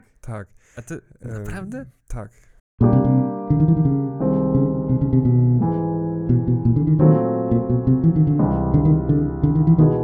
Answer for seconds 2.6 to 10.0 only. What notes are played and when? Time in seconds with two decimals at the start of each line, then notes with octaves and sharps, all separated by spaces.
2.80 A#2 G3 A#3 D4 G4
2.93 C3
3.04 C3
3.50 D3
3.60 D#3
3.68 E3
3.77 D#3
3.85 C#3
4.20 C2 C3 D#3 G#3 C4
4.55 C#3
4.89 C3
5.01 C#3
5.13 C3
5.25 B2
5.60 G#2 E3 G#3
6.29 B2
6.47 B2
6.65 A#2
6.76 D3
6.87 D#3
6.99 A#2 D#3 F#3 A3 C4
7.51 A#2
7.69 B2
7.87 C3
8.04 E3
8.16 D#3
8.27 D3
8.39 C#2 C3 E3 G3
8.74 D3
8.85 D#3
9.09 D3
9.43 D3
9.55 D#3
9.67 E3
9.78 B2 D#3 G#3 B3 E4 G#4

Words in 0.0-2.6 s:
Tak. A ty, naprawdę? Tak.